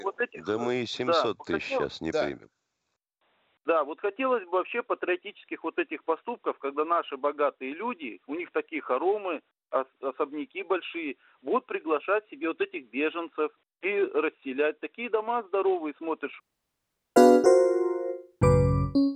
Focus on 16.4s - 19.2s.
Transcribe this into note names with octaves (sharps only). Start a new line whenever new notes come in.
B3 D4 F#4 G#4 B4 F5
F4 F#4 A#4 C5
A1 F#2 C#3 B4 D6
C#4